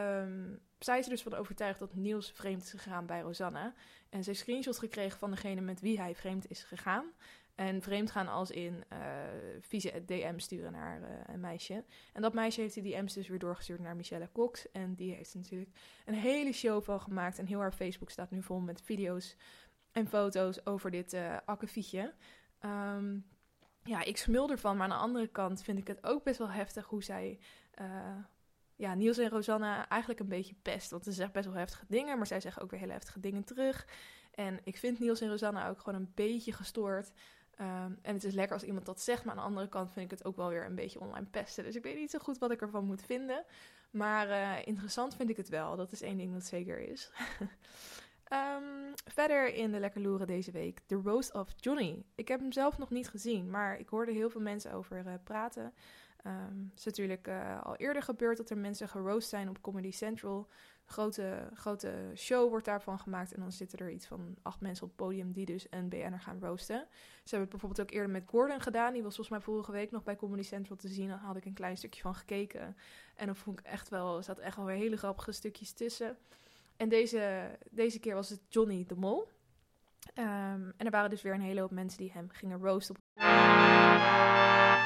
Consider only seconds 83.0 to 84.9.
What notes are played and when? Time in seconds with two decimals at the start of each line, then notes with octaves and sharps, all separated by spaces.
83.19 A#2 F3 G#3 A5
83.58 A5
83.96 A#2 G3 G#5
84.35 A5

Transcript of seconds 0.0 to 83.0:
um, zij is er dus van overtuigd dat Niels vreemd is gegaan bij Rosanna. En ze heeft screenshots gekregen van degene met wie hij vreemd is gegaan. En vreemd gaan als in uh, vieze DM sturen naar uh, een meisje. En dat meisje heeft die DM's dus weer doorgestuurd naar Michelle Cox. En die heeft natuurlijk een hele show van gemaakt. En heel haar Facebook staat nu vol met video's en foto's over dit uh, ja, ik smul ervan. Maar aan de andere kant vind ik het ook best wel heftig hoe zij ja, Niels en Rosanna eigenlijk een beetje pest. Want ze zegt best wel heftige dingen, maar zij zeggen ook weer hele heftige dingen terug. En ik vind Niels en Rosanna ook gewoon een beetje gestoord. Um, en het is lekker als iemand dat zegt, maar aan de andere kant vind ik het ook wel weer een beetje online pesten. Dus ik weet niet zo goed wat ik ervan moet vinden. Maar uh, interessant vind ik het wel. Dat is één ding dat zeker is. um, verder in de Lekker Loeren deze week, The Roast of Johnny. Ik heb hem zelf nog niet gezien, maar ik hoorde heel veel mensen over uh, praten. Het is natuurlijk uh, al eerder gebeurd dat er mensen geroost zijn op Comedy Central. Een grote, grote show wordt daarvan gemaakt. En dan zitten er iets van acht mensen op het podium die dus een BN'er gaan roosten. Ze hebben het bijvoorbeeld ook eerder met Gordon gedaan. Die was volgens mij vorige week nog bij Comedy Central te zien. Daar had ik een klein stukje van gekeken. En dan vond ik echt wel, er zat echt wel weer hele grappige stukjes tussen. En deze, deze keer was het Johnny de Mol. Ehm, en er waren dus weer een hele hoop mensen die hem gingen roosten op